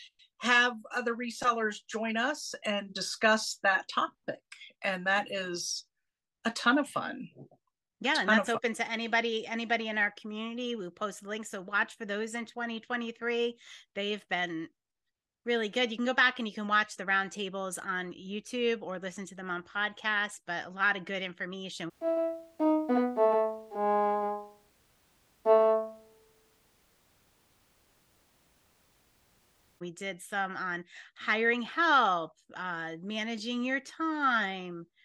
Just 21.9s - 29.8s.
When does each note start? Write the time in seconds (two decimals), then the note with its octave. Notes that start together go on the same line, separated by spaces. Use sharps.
22.03 E4
22.60 D#4
22.89 B3
23.17 A3
23.74 G#3
25.46 A3